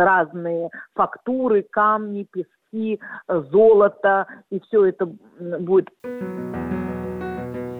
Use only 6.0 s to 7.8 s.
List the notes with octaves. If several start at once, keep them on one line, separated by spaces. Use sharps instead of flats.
B3
F#3
B2
E2
F#3
B2
B2
F#4
B2
B2